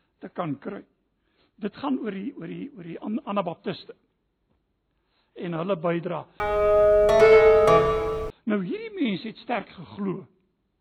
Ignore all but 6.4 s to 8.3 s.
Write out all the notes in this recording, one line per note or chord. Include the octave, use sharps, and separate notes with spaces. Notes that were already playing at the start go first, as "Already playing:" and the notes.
Already playing: G#3
A3
G#3 A4
E3